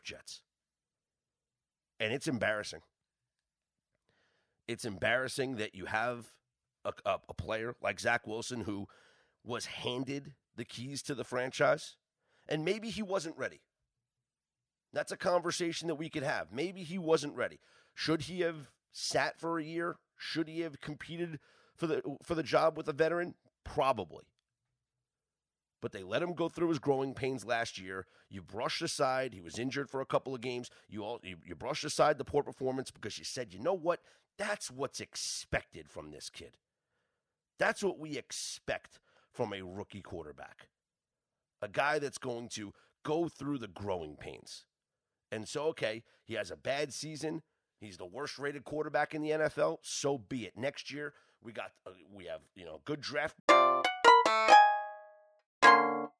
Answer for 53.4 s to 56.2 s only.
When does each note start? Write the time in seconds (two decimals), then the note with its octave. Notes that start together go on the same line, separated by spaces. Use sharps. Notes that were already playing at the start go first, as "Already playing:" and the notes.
53.49 C3 F4 D5
53.84 F#5
54.04 A#4 B5
54.26 A3
54.48 D#5 G5 G#5
55.63 D3 A#3 C#4 C6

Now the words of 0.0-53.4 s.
Jets. And it's embarrassing. It's embarrassing that you have a, a, a player like Zach Wilson who was handed the keys to the franchise and maybe he wasn't ready. That's a conversation that we could have. Maybe he wasn't ready. Should he have sat for a year? Should he have competed for the for the job with a veteran? Probably. But they let him go through his growing pains last year. You brushed aside he was injured for a couple of games. You all you, you brushed aside the poor performance because you said, "You know what? That's what's expected from this kid. That's what we expect from a rookie quarterback." a guy that's going to go through the growing pains. And so, okay, he has a bad season. He's the worst rated quarterback in the NFL. So be it. Next year, we got uh, we have you know good draft